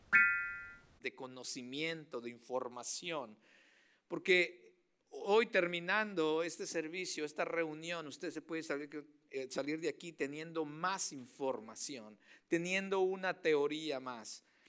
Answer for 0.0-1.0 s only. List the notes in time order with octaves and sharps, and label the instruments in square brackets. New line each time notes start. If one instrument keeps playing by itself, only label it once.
[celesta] F6 G6 A6 B6 C#7 D#7